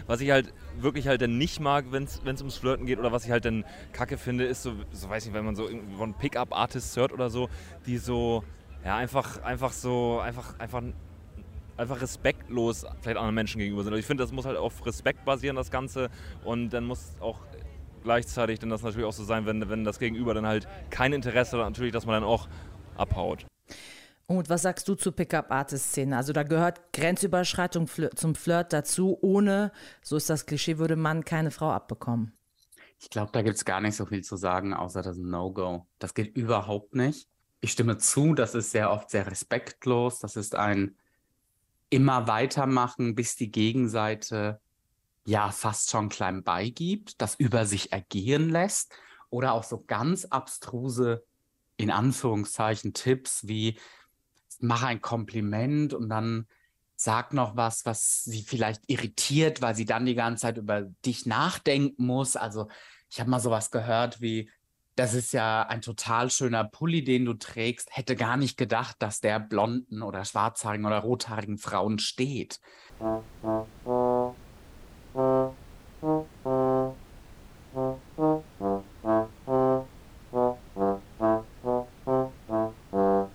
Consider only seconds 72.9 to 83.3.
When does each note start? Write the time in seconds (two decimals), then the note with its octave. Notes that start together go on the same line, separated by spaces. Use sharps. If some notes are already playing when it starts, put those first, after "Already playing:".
73.01 A2
73.44 A2
73.87 B2
75.16 C3
76.02 D#3
76.46 C3
77.75 C3
78.19 D#3
78.61 G2
79.05 A2
79.48 C3
80.34 B2
80.77 G2
81.21 A2
81.64 B2
82.07 C3
82.50 A2
82.93 G2